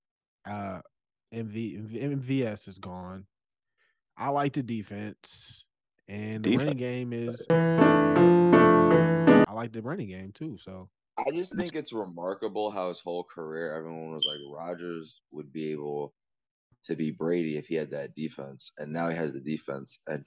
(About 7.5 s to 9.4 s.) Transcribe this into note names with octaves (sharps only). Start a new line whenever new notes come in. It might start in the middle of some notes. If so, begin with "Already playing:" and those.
Already playing: E3
A3 D4
F3
A3 D4
E3
G#3 B3 D4